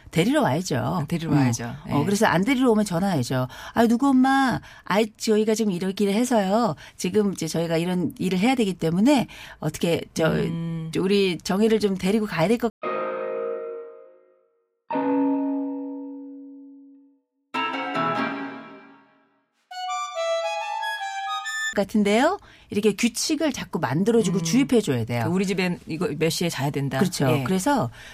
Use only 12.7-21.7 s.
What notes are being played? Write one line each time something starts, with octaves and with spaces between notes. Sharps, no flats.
F#4 A#4 C5 D#5
C#4 B4 D#5 A5 A#5
C4 E4 A4 A5 A#5
C#4 C5 F#5
B2 E3 A3 E4 G#4
G#3 A#3 C#4 G4
F#5
D6
E5
G#5
A5
G#6
G5
D#6
A6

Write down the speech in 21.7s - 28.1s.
같은데요. 이렇게 규칙을 자꾸 만들어주고 주입해 줘야 돼요. 음. 우리 집엔 이거 몇 시에 자야 된다. 그렇죠. 예. 그래서